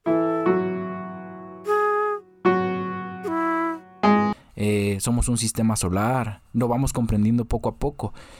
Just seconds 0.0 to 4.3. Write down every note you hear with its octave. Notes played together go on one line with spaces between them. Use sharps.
E3 E4 A4
F#3 F#4
G#4
F#3 F#4
G#4
E4
G#3 G#4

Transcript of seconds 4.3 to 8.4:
eh, somos un sistema solar, lo vamos comprendiendo poco a poco.